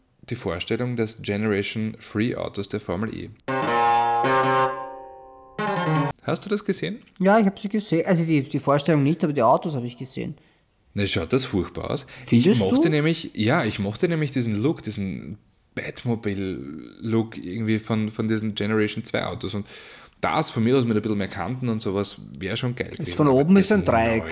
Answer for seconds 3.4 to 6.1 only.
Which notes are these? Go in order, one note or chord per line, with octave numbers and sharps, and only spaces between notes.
C3
G#2
A#2
C3
C3
G#3
G3
F3
D#3
C#3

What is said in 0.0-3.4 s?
die Vorstellung des Generation Free Autos der Formel E.